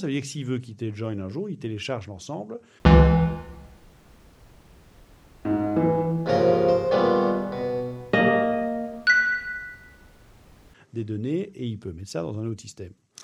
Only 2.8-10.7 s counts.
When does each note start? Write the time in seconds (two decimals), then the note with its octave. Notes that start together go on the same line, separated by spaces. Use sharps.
2.85 C#2 E3
5.45 G#2
5.76 E3
6.26 D#2 G#2 C#3 F3 A#4 A#5
6.69 C5
6.91 A#2 D#3 G3 G#3 B3
7.52 B2
8.13 A#3 D#5
9.07 F#6 B6